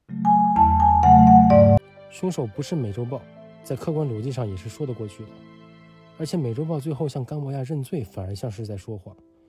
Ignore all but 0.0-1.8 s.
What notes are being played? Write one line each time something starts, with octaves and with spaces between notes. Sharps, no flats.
C#3 F#3 A3
G#5
E2 A5
G#5
C#3 F#3 A3 F#5
F#5
G#2 D5